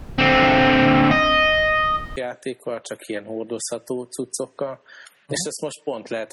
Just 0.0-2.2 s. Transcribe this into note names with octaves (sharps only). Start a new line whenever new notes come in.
D3 C4
D#5